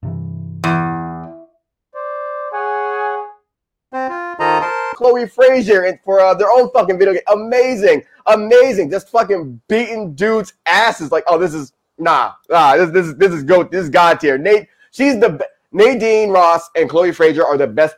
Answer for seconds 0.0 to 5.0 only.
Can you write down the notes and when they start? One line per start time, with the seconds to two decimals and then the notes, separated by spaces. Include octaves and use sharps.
0.03 G2 C3 E3
0.64 E2
1.95 C5 D5
2.53 G#4 C#5 F#5 G#5
3.93 C4 C5
4.09 F4
4.40 D#3 F4 A4 C5 D#5 A#5
4.61 A#4 C5 A5 C6